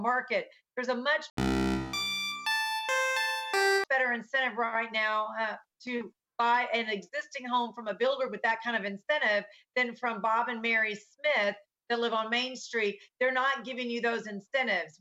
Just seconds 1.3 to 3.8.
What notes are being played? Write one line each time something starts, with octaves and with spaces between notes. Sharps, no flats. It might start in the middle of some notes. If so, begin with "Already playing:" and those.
C2
D6
A5
C5
A5
G4